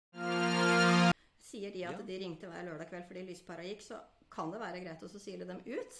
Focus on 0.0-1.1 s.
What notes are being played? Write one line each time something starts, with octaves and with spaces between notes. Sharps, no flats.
F3 A#3 F4 F6
D#6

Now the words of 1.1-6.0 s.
Sier de at Ja. de ringte hver lørdag kveld fordi lyspæra gikk, så kan det være greit å sile dem ut.